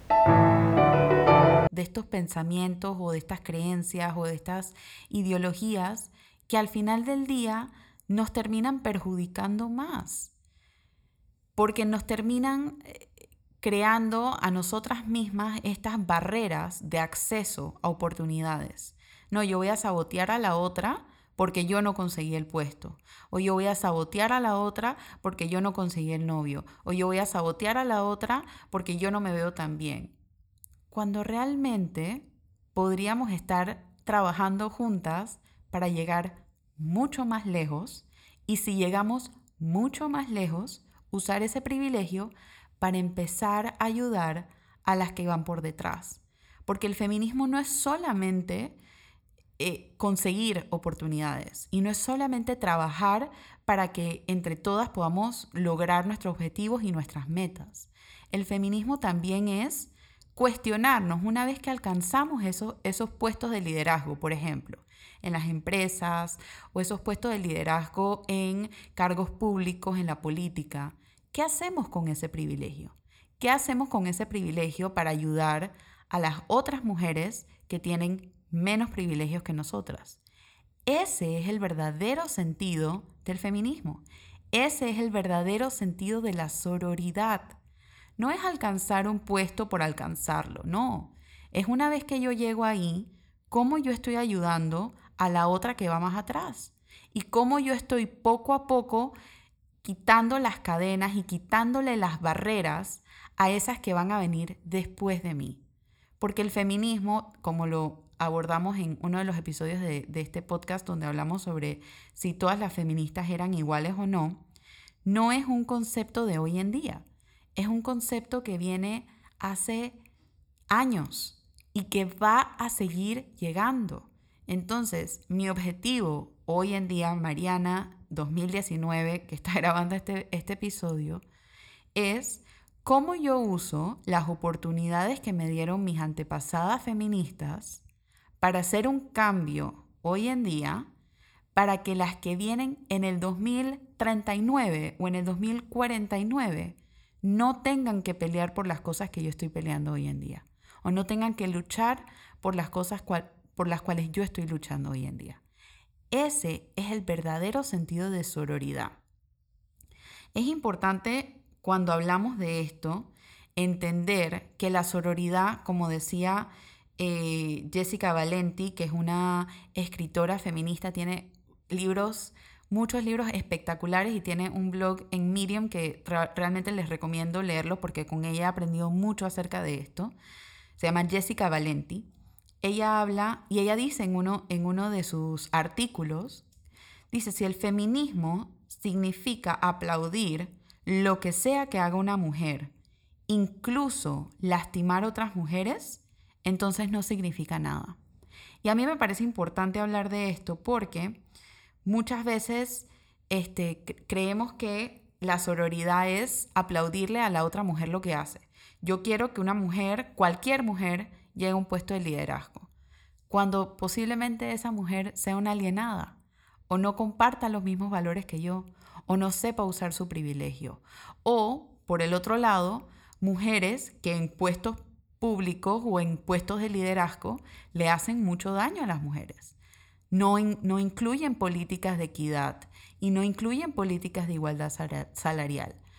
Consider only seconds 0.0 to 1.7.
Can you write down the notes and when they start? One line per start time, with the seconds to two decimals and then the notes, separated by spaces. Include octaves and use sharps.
0.10 E5 A5
0.26 A1 A2 E3
0.73 E5
0.76 D2 D3 F#3 D5 F#5
0.93 B4 E5
1.10 F#4 B4
1.26 F#1 F#2 E3 A4 D5
1.43 B4 E5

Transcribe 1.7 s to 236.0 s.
de estos pensamientos o de estas creencias o de estas ideologías que al final del día nos terminan perjudicando más porque nos terminan eh, creando a nosotras mismas estas barreras de acceso a oportunidades. No, yo voy a sabotear a la otra porque yo no conseguí el puesto. O yo voy a sabotear a la otra porque yo no conseguí el novio. O yo voy a sabotear a la otra porque yo no me veo tan bien. Cuando realmente podríamos estar trabajando juntas para llegar mucho más lejos y si llegamos mucho más lejos, usar ese privilegio para empezar a ayudar a las que van por detrás. Porque el feminismo no es solamente eh, conseguir oportunidades y no es solamente trabajar para que entre todas podamos lograr nuestros objetivos y nuestras metas. El feminismo también es cuestionarnos una vez que alcanzamos esos, esos puestos de liderazgo, por ejemplo, en las empresas o esos puestos de liderazgo en cargos públicos, en la política. ¿Qué hacemos con ese privilegio? ¿Qué hacemos con ese privilegio para ayudar a las otras mujeres que tienen menos privilegios que nosotras? Ese es el verdadero sentido del feminismo. Ese es el verdadero sentido de la sororidad no es alcanzar un puesto por alcanzarlo, no. Es una vez que yo llego ahí, cómo yo estoy ayudando a la otra que va más atrás y cómo yo estoy poco a poco quitando las cadenas y quitándole las barreras a esas que van a venir después de mí. Porque el feminismo, como lo abordamos en uno de los episodios de, de, este podcast donde hablamos sobre si todas las feministas eran iguales o no, no es un concepto de hoy en día es un concepto que viene hace años y que va a seguir llegando. Entonces, mi objetivo hoy en día, Mariana 2019, que está grabando este, este episodio, es cómo yo uso las oportunidades que me dieron mis antepasadas feministas para hacer un cambio hoy en día para que las que vienen en el 2039 o en el 2049 no tengan que pelear por las cosas que yo estoy peleando hoy en día. O no tengan que luchar por las cosas por las cuales yo estoy luchando hoy en día. Ese es el verdadero sentido de sororidad. Es importante cuando hablamos de esto entender que la sororidad, como decía eh, Jessica Valenti, que es una escritora feminista, tiene libros muchos libros espectaculares y tiene un blog en Medium que realmente les recomiendo leerlo porque con ella he aprendido mucho acerca de esto. Se llama Jessica Valenti. Ella habla y ella dice en uno, en uno de sus artículos, dice, si el feminismo significa aplaudir lo que sea que haga una mujer, incluso lastimar a otras mujeres, entonces no significa nada. Y a mí me parece importante hablar de esto porque muchas veces este, creemos que la sororidad es aplaudirle a la otra mujer lo que hace. Yo quiero que una mujer, cualquier mujer, llegue a un puesto de liderazgo, cuando posiblemente esa mujer sea una alienada o no comparta los mismos valores que yo o no sepa usar su privilegio. O, por el otro lado, mujeres que en puestos públicos o en puestos de liderazgo le hacen mucho daño a las mujeres. No, no incluyen políticas de equidad y no incluyen políticas de igualdad salarial.